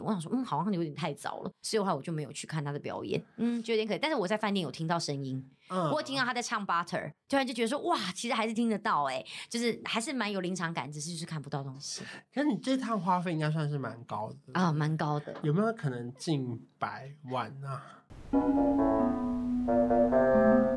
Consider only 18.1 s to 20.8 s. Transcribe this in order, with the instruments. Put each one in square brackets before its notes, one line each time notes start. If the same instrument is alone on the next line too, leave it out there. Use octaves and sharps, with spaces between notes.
[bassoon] B2 [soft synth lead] C#4
[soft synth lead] D4
C#4
[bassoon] A#2
[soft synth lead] C#4
[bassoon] A2
[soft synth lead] B3
[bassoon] A#2
A#2
C3
[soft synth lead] A3
B3